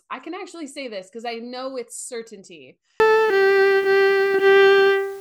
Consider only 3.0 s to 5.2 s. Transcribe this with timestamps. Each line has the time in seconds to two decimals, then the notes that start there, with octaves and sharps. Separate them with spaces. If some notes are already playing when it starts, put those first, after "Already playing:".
Already playing: A4
3.33 G4
3.87 G4
4.41 G4